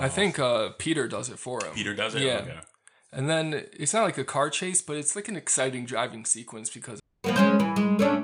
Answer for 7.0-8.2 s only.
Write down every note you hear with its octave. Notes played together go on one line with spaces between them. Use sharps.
F3 A#3 B3
G#3 C#4 C5
E3
G#3
A3 C#4 D4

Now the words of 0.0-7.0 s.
I off. think uh, Peter does it for him. Peter does it. Yeah. Okay. And then it's not like a car chase, but it's like an exciting driving sequence because